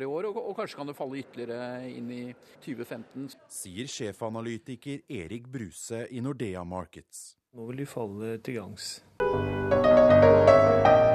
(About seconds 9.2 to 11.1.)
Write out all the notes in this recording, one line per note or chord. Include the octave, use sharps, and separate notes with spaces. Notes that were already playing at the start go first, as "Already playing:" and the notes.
Already playing: G3 G#4 B4
G1
G3
B1 C#5
D#5
B1
C#5
G1 D#5
A#4 C#5
G#3
G#1 C#5 E5
A#3
A#1 D#5 G5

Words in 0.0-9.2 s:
i år, og, og, kanskje kan det falle ytterligere inn i 2015. Sier sjefanalytiker Erik Bruse i Nordea Markets. Nå vil de falle til gangs.